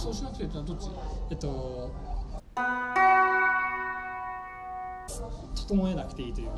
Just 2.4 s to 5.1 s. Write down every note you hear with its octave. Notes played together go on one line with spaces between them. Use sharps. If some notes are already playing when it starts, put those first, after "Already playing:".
B3
F#4